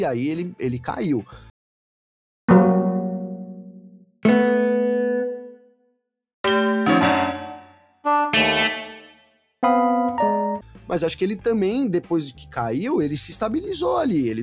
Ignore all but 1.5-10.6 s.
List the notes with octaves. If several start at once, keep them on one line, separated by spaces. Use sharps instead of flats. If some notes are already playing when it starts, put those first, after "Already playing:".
F#3 G3 A#3
A3 B3
A3 G4 G7
D#3 F3 C#4 C#5
F#2 D4 C#5 D5 F#5 A5
D4
D#2 A3
B3 C4 F5 B5 D#6
G#3 D5 A#5